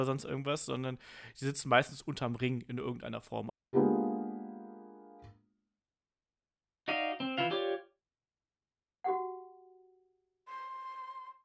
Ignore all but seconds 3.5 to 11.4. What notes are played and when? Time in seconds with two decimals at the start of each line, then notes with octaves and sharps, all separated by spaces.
3.73 G#3 A#3 B3 D4 F4 G4
6.88 D#4 F#4 D5 D#5 F5
7.20 C4
7.38 E3 E4 F4 F5
7.51 F4 G4 C#5 D5 D6
9.04 F#4 G4 F#5
10.48 C6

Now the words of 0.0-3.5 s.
sonst irgendwas, sondern die sitzen meistens unterm Ring in irgendeiner Form.